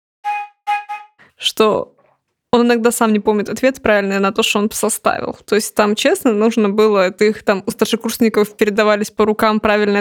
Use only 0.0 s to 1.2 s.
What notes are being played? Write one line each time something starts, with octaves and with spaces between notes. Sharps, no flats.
G#5
G#5
G#5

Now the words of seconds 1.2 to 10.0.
что он иногда сам не помнит ответ правильный на то, что он составил. То есть там, честно, нужно было, ты их там у старшекурсников передавались по рукам правильные